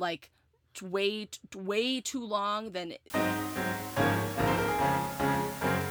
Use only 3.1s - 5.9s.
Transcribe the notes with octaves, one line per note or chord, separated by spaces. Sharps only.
G#2 F#3 C4 D#4 D#5
G#2 F#3 C4
G#1 G#2 F3 A#3 C#4 C#5
G#1 G#2 F3 A#3
C4 C5
A#4
G#4
F2 C#3 F3 G#3 C#4
F2 C#3 F3 G#3 C#4
F#2 C#3 F#3 C4 A#4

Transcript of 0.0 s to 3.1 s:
Like, way way too long than